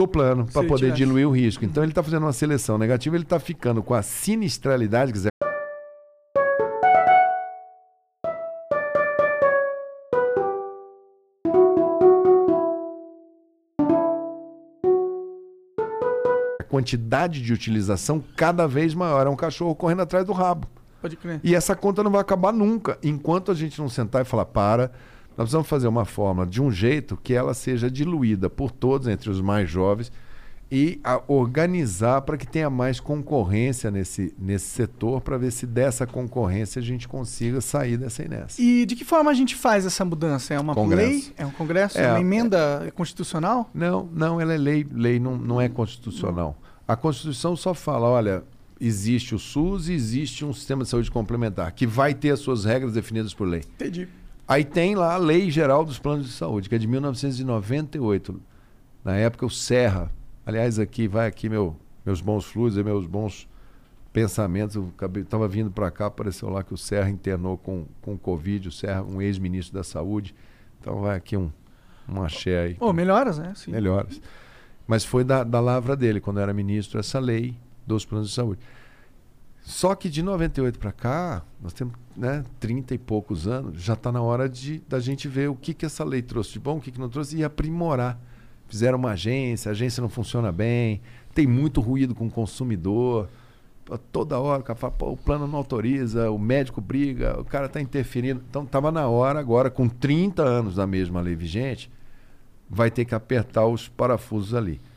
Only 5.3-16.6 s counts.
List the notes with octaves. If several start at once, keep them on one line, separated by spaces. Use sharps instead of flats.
D5
C#5
A4
F#5
E5
F#5
E5
D5
D5
D5
C#5
B4
G4
E4
F#4
E4
F#4
F#4
E4
D4
E4
F#4
A4
B4
B4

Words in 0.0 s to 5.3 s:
do plano para poder tivesse. diluir o risco. Então ele está fazendo uma seleção negativa, ele está ficando com a sinistralidade, quer dizer,